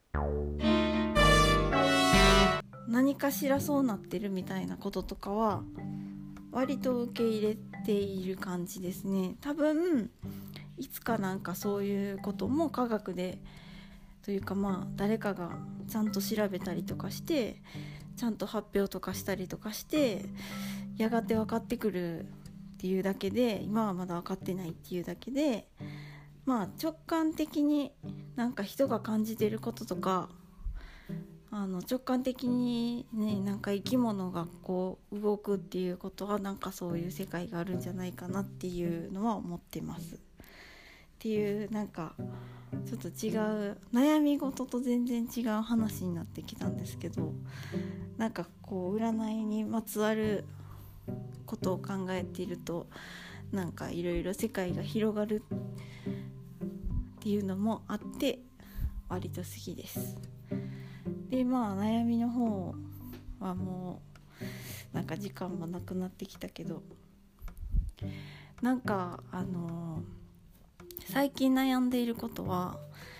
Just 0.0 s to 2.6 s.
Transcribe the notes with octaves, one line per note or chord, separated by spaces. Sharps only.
D2
A3 D#4 F4
G1 G2 D#3 D5
C#4 F#4 E5
F#1 D3 G3